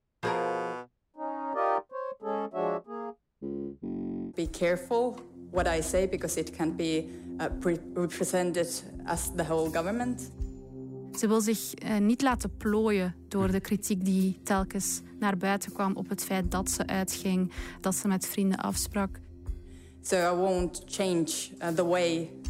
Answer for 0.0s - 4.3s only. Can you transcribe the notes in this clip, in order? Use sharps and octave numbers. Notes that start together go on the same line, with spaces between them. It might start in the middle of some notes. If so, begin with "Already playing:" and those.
B2 F3 G#4 A#4
C#4 D#4
D#4 F4 G4 A#4 D5 D#5
C5 C#5
G#3 C#4 G#4 A4
F3 G#3 D4 F#4 C#5 E5
A#3 G#4
C#2
F#1